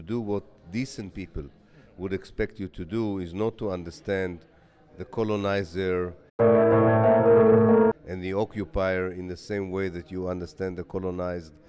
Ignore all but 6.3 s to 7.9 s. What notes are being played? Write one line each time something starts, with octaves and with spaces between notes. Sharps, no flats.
A2 A#4 D5
E4
A2 C5 E5
A2
A#3 C5 E5
A2
A#4
A2 A4
A4
A2
A4
A#3 A4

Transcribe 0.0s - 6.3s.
do, what decent people would expect you to do, is not to understand the colonizer